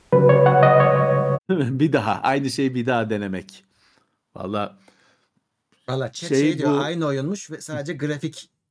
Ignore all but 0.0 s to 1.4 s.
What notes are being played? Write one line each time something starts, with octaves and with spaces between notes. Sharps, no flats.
C#3 F#3 B4
C#5
F#5
D#5
C#5